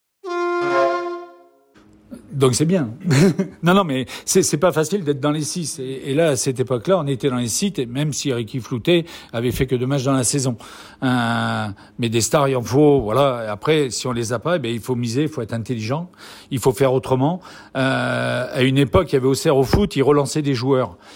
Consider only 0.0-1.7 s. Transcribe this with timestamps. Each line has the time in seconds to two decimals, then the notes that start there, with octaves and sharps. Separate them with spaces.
0.24 G4
0.27 F4
0.61 C#3
0.70 C3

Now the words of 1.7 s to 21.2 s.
Donc c'est bien. non, non, mais c'est pas facile d'être dans les six. Et, là, à cette époque-là, on était dans les six, et même si Ricky Flouté avait fait que deux matchs dans la saison. Euh, mais des stars, il en faut. Voilà. Après, si on les a pas, eh bien, il faut miser, il faut être intelligent, il faut faire autrement. Euh, à une époque, il y avait au Auxerre au foot, ils relançaient des joueurs